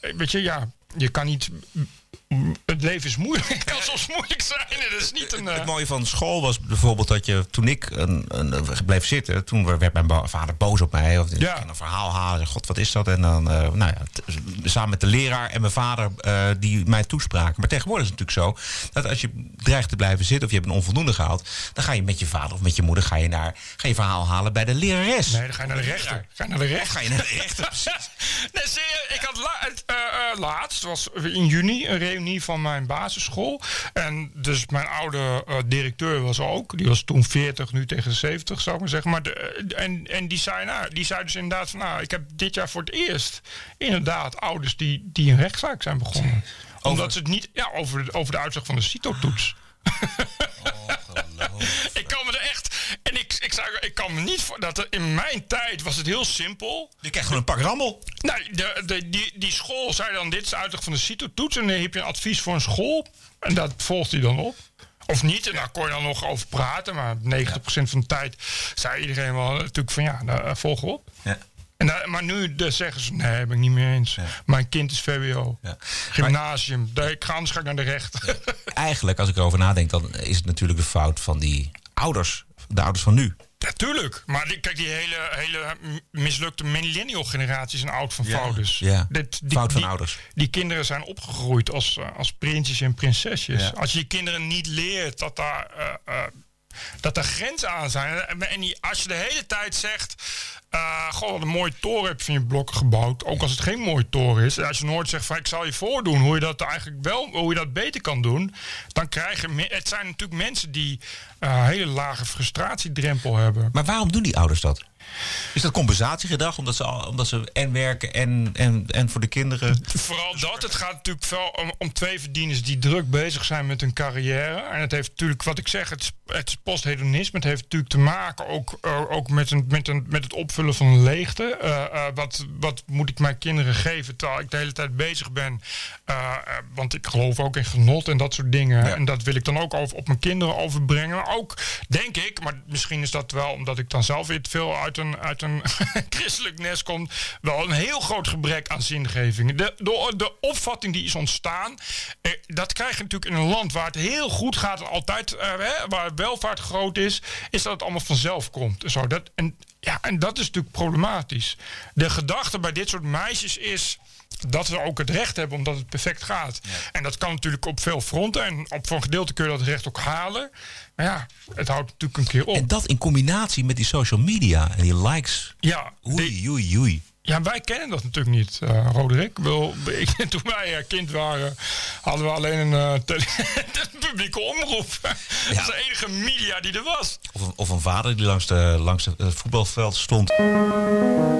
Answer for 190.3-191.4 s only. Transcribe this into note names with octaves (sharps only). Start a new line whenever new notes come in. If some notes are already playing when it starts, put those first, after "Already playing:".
Already playing: D#5
G#3
G#3
G#3
G#3
B3
D#3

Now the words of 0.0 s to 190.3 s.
weet je, ja, je kan niet. Het leven is moeilijk. Het kan soms moeilijk zijn. Het is niet een. Uh... Het mooie van school was bijvoorbeeld dat je toen ik een, een, bleef zitten, toen werd mijn vader boos op mij. Of ja. een verhaal halen. God, wat is dat? En dan, uh, nou ja, samen met de leraar en mijn vader uh, die mij toespraken. Maar tegenwoordig is het natuurlijk zo dat als je dreigt te blijven zitten of je hebt een onvoldoende gehaald, dan ga je met je vader of met je moeder ga je naar ga je verhaal halen bij de lerares. Nee, dan ga je naar de rechter. Ga je naar de rechter. Of ga je naar de rechter. nee, zie je, ik had la, laatst was in juni een reunie reunie van mijn basisschool. En dus mijn oude eh, directeur was ook. Die was toen 40, nu tegen de 70, zou ik maar zeggen. Maar de, eh, en, en die, zei, nou, die zei dus inderdaad van... Nou, ik heb dit jaar voor het eerst inderdaad ouders die, die een rechtszaak zijn begonnen. Omdat ze het niet... Ja, over, de- over de uitslag van de CITO-toets. ik, kan me niet... voor- Dat er, in mijn tijd was het heel simpel. Je krijgt gewoon een pak rammel. Nou, de, de, die, die school zei dan: dit is van de CITO-toets. En dan heb je een advies voor een school. En dat volgt hij dan op. Of niet, en daar kon je dan nog over praten. Maar 90% van de tijd zei iedereen wel natuurlijk van ja, nou, eh, volg op. Ja. En daar- maar nu zeggen ze, nee, ben ik niet mee eens. Mijn kind is VWO. Gymnasium. daar- Ik ga, anders ga ik naar de rechter. Eigenlijk, als ik erover nadenk, dan is het natuurlijk de fout van die ouders. De ouders van nu. Natuurlijk. Maar die, kijk, die hele, hele mislukte millennial generatie is een oud van Ja, fouders. ja. Dit, Fout van die, ouders. Die kinderen zijn opgegroeid als, eh, als prinsjes en prinsesjes. Ja. Als je je kinderen niet leert dat daar, eh, eh, dat er grenzen aan zijn. En, die- als je de hele tijd zegt... eh goh, wat een mooie toren heb je van je blokken gebouwd. Ook als het geen mooie toren is. Als je nooit zegt van ik zal je voordoen hoe je dat eigenlijk wel, hoe je dat beter kan doen. Dan krijg je. Het zijn natuurlijk mensen die een hele lage frustratiedrempel hebben. Maar waarom doen die ouders dat? Is dat compensatiegedrag? Omdat ze, al- omdat ze en werken en, en, en voor de kinderen. Vooral dat. Het gaat natuurlijk wel om, om twee verdieners die druk bezig zijn met hun carrière. En het heeft natuurlijk, wat ik zeg, het, het is posthedonisme. Het heeft natuurlijk te maken ook, eh, ook met, een, met, een, met het opvullen van een leegte. Eh, eh, wat, wat moet ik mijn kinderen geven terwijl ik de hele tijd bezig ben? Eh, eh, want ik geloof ook in genot en dat soort dingen. En dat wil ik dan ook over, op mijn kinderen overbrengen. Ook, denk ik, maar misschien is dat wel omdat ik dan zelf weer veel uit een, uit een christelijk nest kom, wel een heel groot gebrek aan zingeving. De, de, de opvatting die is ontstaan, eh, dat krijg je natuurlijk in een land waar het heel goed gaat en altijd, eh, waar welvaart groot is, is dat het allemaal vanzelf komt. Zo. Dat, en, ja, en dat is natuurlijk problematisch. De gedachte bij dit soort meisjes is dat ze ook het recht hebben omdat het perfect gaat. En dat kan natuurlijk op veel fronten. En op voor een gedeelte kun je dat recht ook halen. Maar ja, het houdt natuurlijk een keer op. En dat in combinatie met die social media en die likes. Ja, Oei, oei, oei. Ja, wij kennen dat natuurlijk niet, eh Roderick. Bedoel, ik, toen wij eh, kind waren, hadden we alleen een eh, tele- publieke omroep. Dat is de enige media die er was. Of een, of een vader die langs, de, langs het voetbalveld stond.